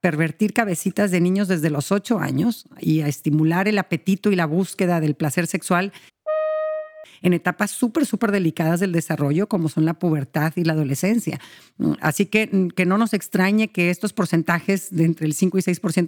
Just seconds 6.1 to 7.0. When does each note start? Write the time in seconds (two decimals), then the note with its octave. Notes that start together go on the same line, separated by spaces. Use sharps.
6.27 D#5